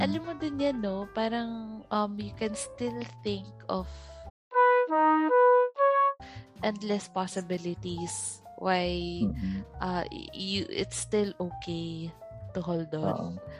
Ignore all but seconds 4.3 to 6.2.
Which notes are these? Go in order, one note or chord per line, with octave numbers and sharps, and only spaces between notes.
B4
D#4
B4
C#5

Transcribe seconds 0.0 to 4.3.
alam mo din yan, no? Parang um, you can still think of